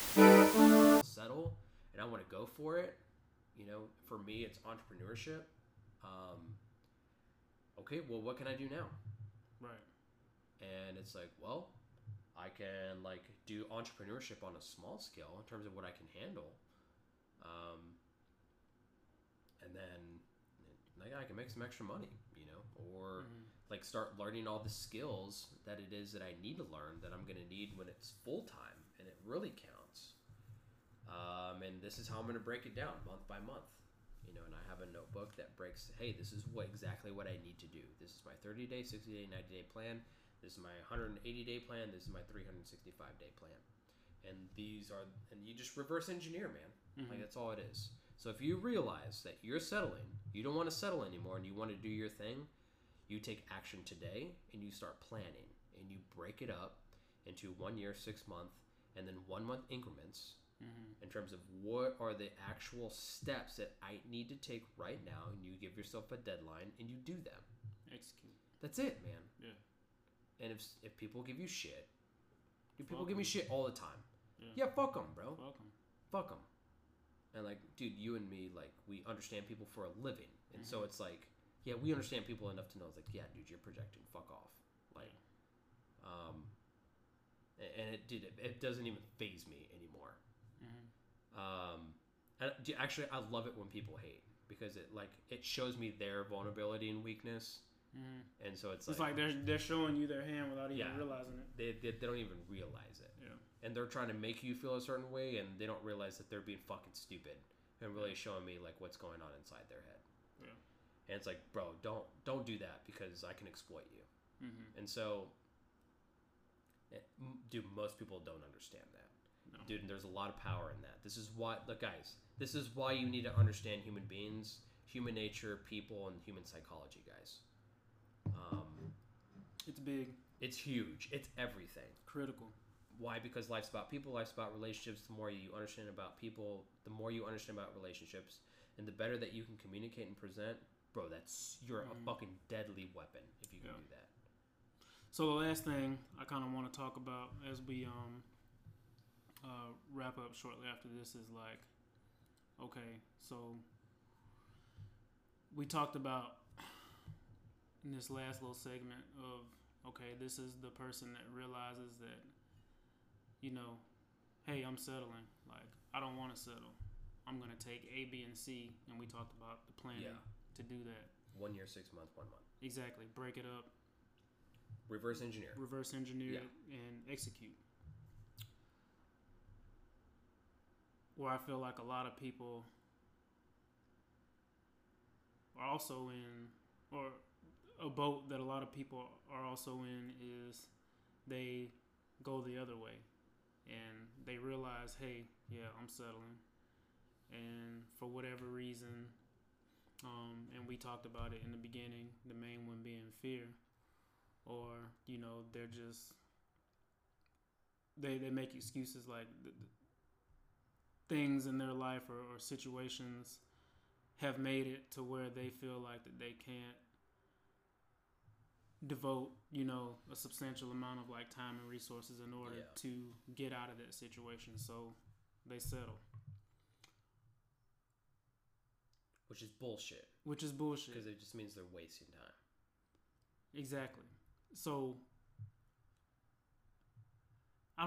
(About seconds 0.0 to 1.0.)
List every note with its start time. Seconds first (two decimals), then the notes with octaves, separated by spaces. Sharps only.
0.16 G3 D#4 A4 B4 D7
0.53 A3 D4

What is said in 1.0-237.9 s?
to settle and I want to go for it, you know, for me, it's entrepreneurship. Um, okay, well, what can I do now? Right. And it's like, well, I can like do entrepreneurship on a small scale in terms of what I can handle. Um, and then like I can make some extra money, you know, or Mhm. like start learning all the skills that it is that I need to learn that I'm going to need when it's full time and it really counts. Um, and this is how I'm going to break it down month by month. You know, and I have a notebook that breaks. Hey, this is what exactly what I need to do. This is my 30 day, 60 day, 90 day plan. This is my 180 day plan. This is my 365 day plan. And these are, and you just reverse engineer, man. Like Mhm. that's all it is. So if you realize that you're settling, you don't want to settle anymore, and you want to do your thing, you take action today and you start planning and you break it up into one year, six month, and then one month increments Mhm. in terms of what are the actual steps that I need to take right now, and you give yourself a deadline and you do them. Execute. That's it, man. Yeah. And if if people give you shit, do people Fuck give me shit all the time? Yeah. Yeah, fuck them, bro. Welcome. Fuck them. And like, dude, you and me, like, we understand people for a living, and so it's like, yeah, we understand people enough to know it's like, yeah, dude, you're projecting. Fuck off. Like, um, and it did. It, it doesn't even phase me anymore. Um, and actually, I love it when people hate because it like it shows me their vulnerability and weakness, and so it's like, It's like they're they're showing you their hand without even Yeah. realizing it. they, they, they don't even realize it. Yeah. and they're trying to make you feel a certain way and they don't realize that they're being fucking stupid and really showing me like what's going on inside their head Yeah. and it's like bro don't don't do that because i can exploit you Mm-hmm. and so eh, m- dude most people don't understand that No. dude and there's a lot of power in that this is why look guys this is why you need to understand human beings human nature people and human psychology guys um, It's big, it's huge. It's everything. Critical. why? Because life's about people life's about relationships. The more you understand about people the more you understand about relationships and the better that you can communicate and present bro that's you're a fucking deadly weapon if you can Yeah. do that. So the last thing I kind of want to talk about as we um uh, wrap up shortly after this is like, okay, so we talked about in this last little segment of okay, this is the person that realizes that you know, hey, I'm settling. Like I don't want to settle. I'm gonna take A, B, and C, and we talked about the planning Yeah. to do that. one year six months one month Exactly. Break it up, reverse engineer reverse engineer Yeah. and execute. Where I feel like a lot of people are also in, or a boat that a lot of people are also in is they go the other way and they realize, hey, yeah, I'm settling. And for whatever reason, um, and we talked about it in the beginning, the main one being fear or you know they're just they they make excuses like th- th- things in their life or, or situations have made it to where they feel like that they can't devote you know a substantial amount of like time and resources in order Yeah. to get out of that situation so they settle which is bullshit which is bullshit because it just means they're wasting time Exactly. So I